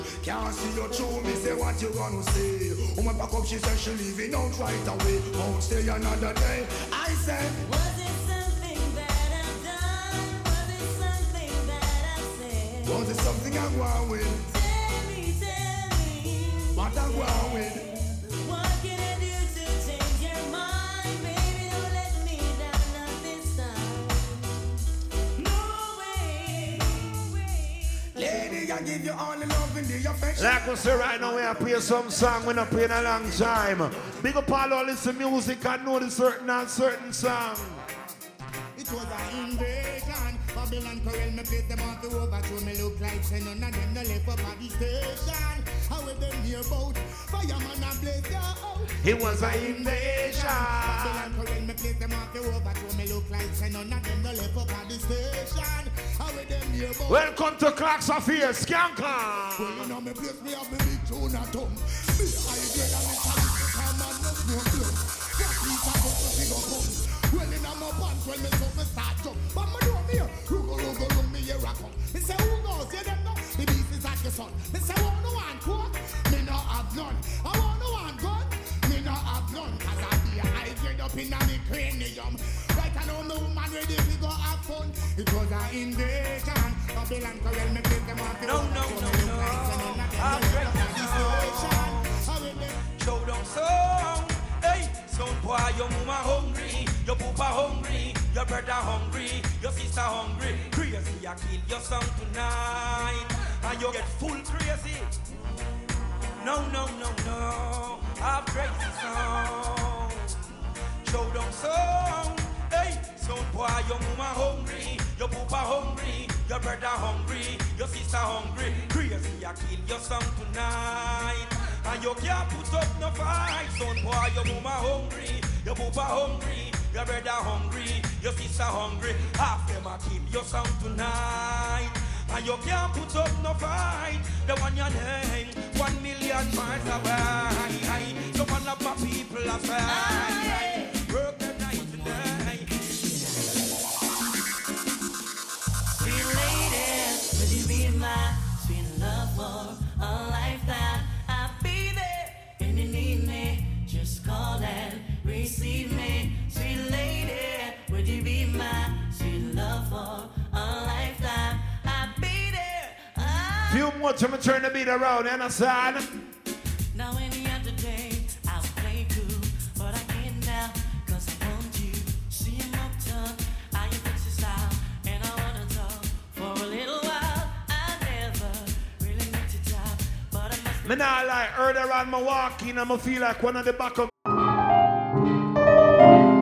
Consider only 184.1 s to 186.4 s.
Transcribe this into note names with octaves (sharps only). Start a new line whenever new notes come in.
A#2 G#3 D#6
D6
G#5
G5
F5
D3 G#3
D5
D#5
D5
D#5
C3 F3 G#3 F5